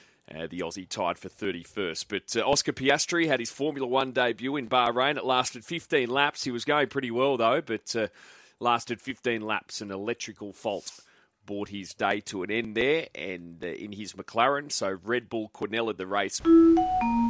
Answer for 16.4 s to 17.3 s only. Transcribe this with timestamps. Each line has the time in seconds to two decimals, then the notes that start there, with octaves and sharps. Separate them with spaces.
16.45 E4
16.77 F#5
17.01 A#3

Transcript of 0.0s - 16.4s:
Uh, the Aussie tied for 31st. But uh, Oscar Piastri had his Formula One debut in Bahrain. It lasted 15 laps. He was going pretty well, though, but uh, lasted 15 laps. An electrical fault brought his day to an end there, and uh, in his McLaren. So Red Bull cornelled the race.